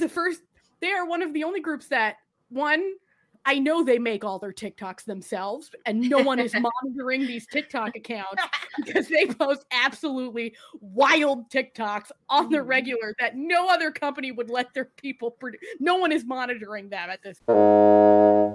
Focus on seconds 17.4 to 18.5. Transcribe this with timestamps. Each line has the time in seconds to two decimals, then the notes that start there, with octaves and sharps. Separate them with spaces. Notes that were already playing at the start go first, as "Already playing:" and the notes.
17.48 A#2
17.54 G#2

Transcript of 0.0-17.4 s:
the first they are one of the only groups that one i know they make all their tiktoks themselves and no one is monitoring these tiktok accounts because they post absolutely wild tiktoks on the Mhm. regular that no other company would let their people produce no one is monitoring them at this